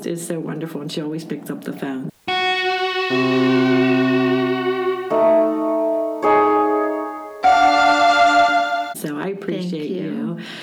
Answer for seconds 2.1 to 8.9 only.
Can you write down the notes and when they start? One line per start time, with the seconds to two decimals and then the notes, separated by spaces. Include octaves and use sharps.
2.28 F#4
3.11 C3
5.10 A3 D#4
6.22 D#4 G#4 C#5
7.44 D4 F5 F#5